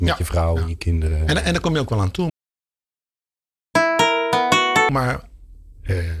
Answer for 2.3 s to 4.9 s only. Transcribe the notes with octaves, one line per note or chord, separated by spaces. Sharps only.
E4
A#4
B3
F#4
A4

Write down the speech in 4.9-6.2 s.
Maar eh,